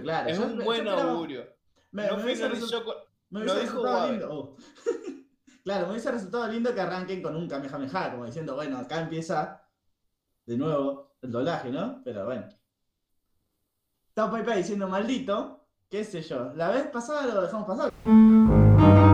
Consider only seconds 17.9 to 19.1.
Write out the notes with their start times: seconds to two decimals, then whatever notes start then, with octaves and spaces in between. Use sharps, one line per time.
18.06 A3
18.46 G#1
18.78 G2 D#4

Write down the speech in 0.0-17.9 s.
claro. Es un buen augurio. Me, no me, finalizó con... me hubiese resultado lindo. Oh. claro, me hubiese resultado lindo que arranquen con un Kamehameha, como diciendo, bueno, acá empieza de nuevo el doblaje, ¿no? Pero bueno. Está Pai diciendo maldito, qué sé yo. La vez pasada lo dejamos pasar